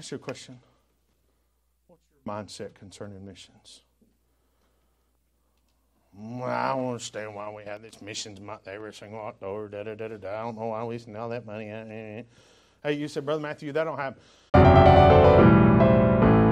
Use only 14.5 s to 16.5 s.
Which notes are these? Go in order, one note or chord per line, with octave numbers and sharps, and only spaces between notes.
F#1 E2 C3 F#3 D5 F#5
E5 G5
E5 G5
D5 F#5
D5 F#5
A4 C5
B4 D5
B1 A2 E3 G3
C5 E5
A1 A2 E3 A3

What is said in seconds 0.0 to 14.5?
ask you a question? What's your mindset concerning missions? I don't understand why we have this missions month every single October. Da, da, da, da, da. I don't know why we spend all that money. Eh, eh, eh. Hey, you said, Brother Matthew, that don't happen.